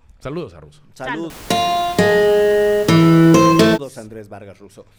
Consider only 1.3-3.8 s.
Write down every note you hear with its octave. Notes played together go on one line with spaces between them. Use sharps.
F4
G#3
E3
C5
A3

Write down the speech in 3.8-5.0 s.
Saludos. Andrés Vargas Russo.